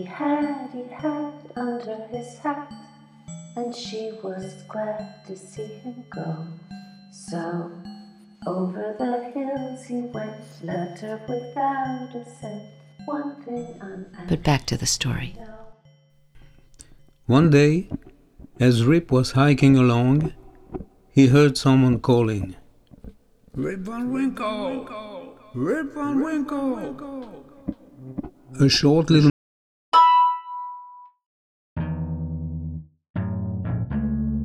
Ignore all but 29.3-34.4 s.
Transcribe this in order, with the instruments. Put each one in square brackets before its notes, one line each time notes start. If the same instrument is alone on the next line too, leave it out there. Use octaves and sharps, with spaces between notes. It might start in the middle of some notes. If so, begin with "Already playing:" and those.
[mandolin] B5 E6
[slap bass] E2 D#3
F#2 A2
A#1 F2 G#2
C#2 G#3 A3